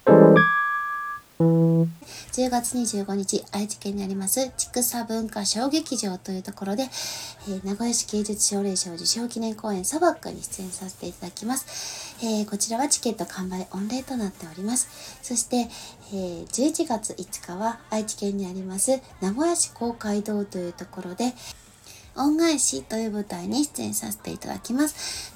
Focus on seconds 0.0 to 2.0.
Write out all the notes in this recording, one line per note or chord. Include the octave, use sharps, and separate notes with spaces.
E3 G3 G#3 C#4 A4 C5
D6 G#6
E3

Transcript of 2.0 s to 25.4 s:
10月25日、愛知県にあります、畜産文化小劇場というところで、えー名古屋市芸術奨励賞受賞記念公演サバッカに出演させていただきます。えーこちらはチケット完売御礼となっております。そして、えー11月5日は愛知県にあります名古屋市公会堂というところで、恩返しという舞台に出演させていただきます。